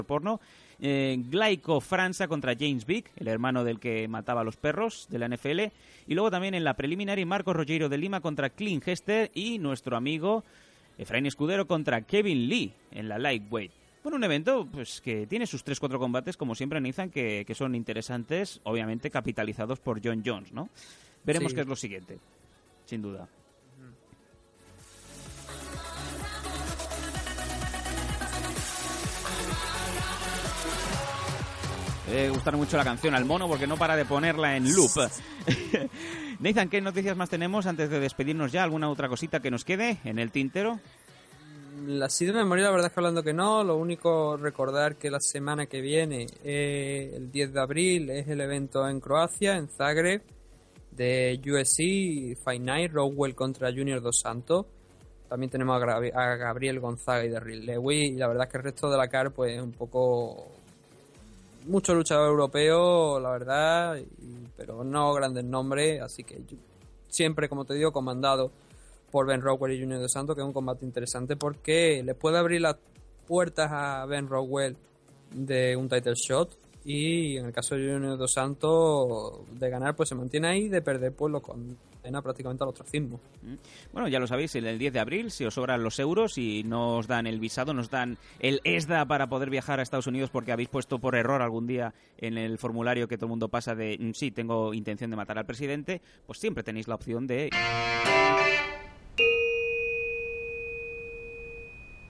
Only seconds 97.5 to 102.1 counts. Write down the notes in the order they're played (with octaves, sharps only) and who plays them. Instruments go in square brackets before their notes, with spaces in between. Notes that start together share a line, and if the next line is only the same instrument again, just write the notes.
[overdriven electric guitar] A#3 F4
[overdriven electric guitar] D3 D4 [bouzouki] E4 G4
[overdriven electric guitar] D5 A5
[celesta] A#4 F7 [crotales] D#7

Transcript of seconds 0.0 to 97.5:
porno. Eh, Glaico Franza contra James Vick, el hermano del que mataba a los perros de la NFL. Y luego también en la preliminar Marcos Rogero de Lima contra Clint Hester y nuestro amigo Efraín Escudero contra Kevin Lee en la lightweight. Bueno, un evento pues que tiene sus 3-4 combates, como siempre analizan, que, que son interesantes, obviamente capitalizados por John Jones, ¿no? Veremos Sí. qué es lo siguiente, sin duda. Eh, gustar mucho la canción al mono porque no para de ponerla en loop. Nathan, ¿qué noticias más tenemos antes de despedirnos ya? ¿Alguna otra cosita que nos quede en el tintero? La así de memoria, la verdad es que hablando que no, lo único recordar que la semana que viene, eh, el 10 de abril, es el evento en Croacia, en Zagreb, de USC Fight Night, Rowell contra Junior Dos Santos. También tenemos a, Gabriel Gonzaga y Derrick Lewis, y la verdad es que el resto de la CAR, pues un poco. Mucho luchador europeo, la verdad, y- pero no grandes nombres, así que siempre, como te digo, comandado por Ben Rockwell y Junior Dos Santos, que es un combate interesante porque le puede abrir las puertas a Ben Rockwell de un title shot y en el caso de Junior Dos Santos de ganar pues se mantiene ahí, de perder pues lo condena prácticamente al ostracismo. Mm. Bueno, ya lo sabéis, el el 10 de abril, si os sobran los euros y no os dan el visado, nos dan el ESDA para poder viajar a Estados Unidos porque habéis puesto por error algún día en el formulario que todo el mundo pasa de "Mm, sí, tengo intención de matar al presidente, pues siempre tenéis la opción de